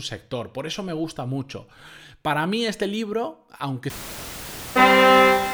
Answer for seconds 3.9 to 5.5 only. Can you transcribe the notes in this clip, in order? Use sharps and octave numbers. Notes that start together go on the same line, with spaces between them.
G3 C4